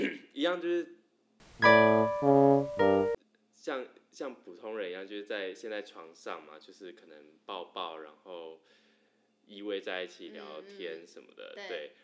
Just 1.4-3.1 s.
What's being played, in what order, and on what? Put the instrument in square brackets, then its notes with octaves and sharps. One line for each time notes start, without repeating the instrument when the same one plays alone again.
[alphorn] A2 [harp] D5 B5 G#6
[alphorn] C#3
[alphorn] G2 [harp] A#4